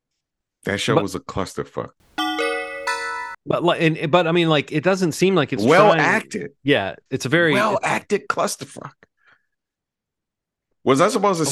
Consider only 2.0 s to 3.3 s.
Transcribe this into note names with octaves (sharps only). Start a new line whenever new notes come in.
D#4 F#5 D6 G7
A#4 C#5 B6
A#5 B5 E6 F#6 A6 B6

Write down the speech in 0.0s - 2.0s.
That show But- was a clusterfuck.